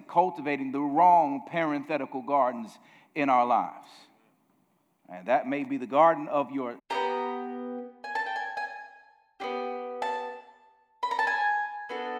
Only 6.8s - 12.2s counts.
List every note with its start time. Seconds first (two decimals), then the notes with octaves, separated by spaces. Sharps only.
6.90 B3 D4 G4 A#5
8.04 G#5
8.15 A5
8.26 G5
8.36 G#5
8.57 G#5
9.40 B3 D4 G4
10.02 A5
11.03 B5
11.11 A#5
11.19 A5
11.27 G#5
11.89 B3 D4 F#4 A4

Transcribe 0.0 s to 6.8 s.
cultivating the wrong parenthetical gardens in our lives. And that may be the garden of your